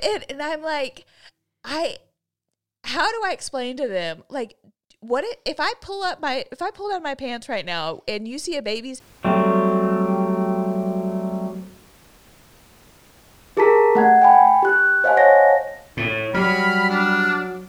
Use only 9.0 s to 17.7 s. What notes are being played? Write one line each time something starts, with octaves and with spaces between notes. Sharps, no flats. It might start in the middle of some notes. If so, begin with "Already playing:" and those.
F#3 G3 A3 C4
G4 G#4 A#4 A5 A#5 B6
A3 F#5 G#6
G5 G#5 B5
G4 F#6
C5 D#5 F5 F#5 G#5 A5
C#5 G#5 A#6
A2
F#3 G3 B5 F6
D4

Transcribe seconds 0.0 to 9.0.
it? And I'm like, I, how do I explain to them? Like, what if I pull up my, if I pull down my pants right now and you see a baby's